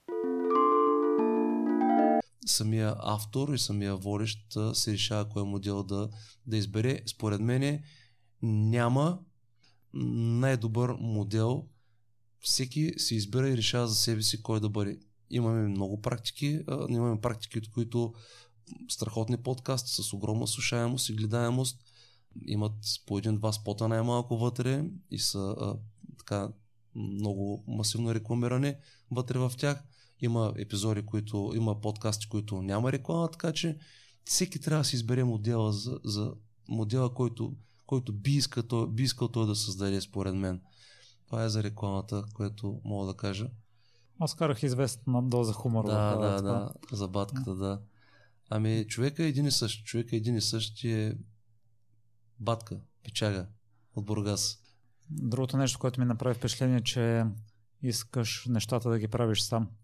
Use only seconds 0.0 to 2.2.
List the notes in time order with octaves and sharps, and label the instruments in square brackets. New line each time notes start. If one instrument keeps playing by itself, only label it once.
[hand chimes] F4 A4
C4
F4 A4
D6
D4 C6
F4 A4
D4
F4 A4
A#3 A5
D4 F4
A#3
D4 F4
A#3 G5
F5
D#4 A4 D#5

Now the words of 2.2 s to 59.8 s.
самия автор и самия водещ се решава кой модел да, да избере. Според мен няма най-добър модел всеки си избира и решава за себе си кой да бъде. Имаме много практики, а, имаме практики, от които страхотни подкасти с огромна слушаемост и гледаемост имат по един-два спота най-малко вътре и са а, така много масивно рекламиране вътре в тях. Има епизоди, които, има подкасти, които няма реклама, така че всеки трябва да си избере модела за, за модела, който, който би, иска, той, би искал той да създаде, според мен. Това е за рекламата, което мога да кажа. Аз карах известна доза хумор. Да, да, да, за батката, да. Ами, човека е един и същ. Човека е един и същ е батка, печага от Бургас. Другото нещо, което ми направи впечатление, че искаш нещата да ги правиш сам.